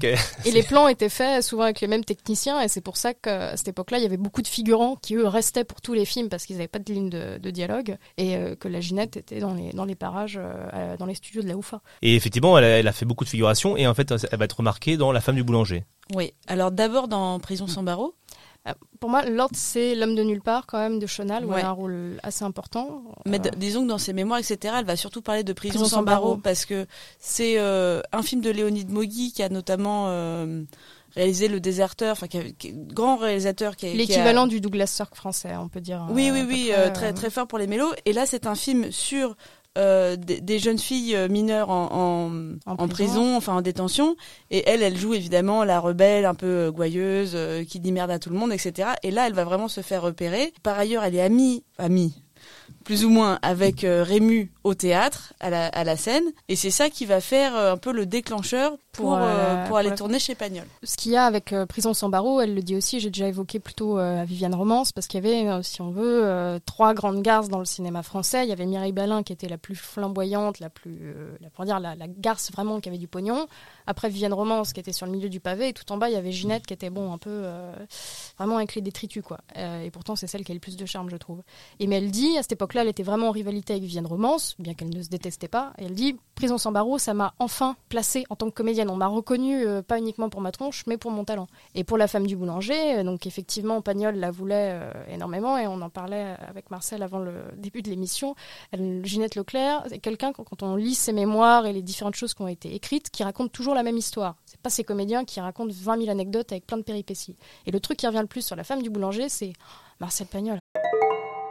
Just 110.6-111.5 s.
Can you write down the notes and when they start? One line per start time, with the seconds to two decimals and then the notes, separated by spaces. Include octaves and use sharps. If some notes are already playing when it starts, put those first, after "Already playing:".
110.75 D#5
110.84 F5
110.93 A4
111.02 G5
111.10 C6